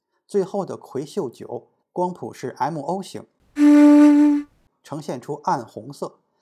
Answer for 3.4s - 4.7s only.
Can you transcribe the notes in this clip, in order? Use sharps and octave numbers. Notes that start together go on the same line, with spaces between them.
D4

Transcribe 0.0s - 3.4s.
最后的魁宿九光谱是 MO 型，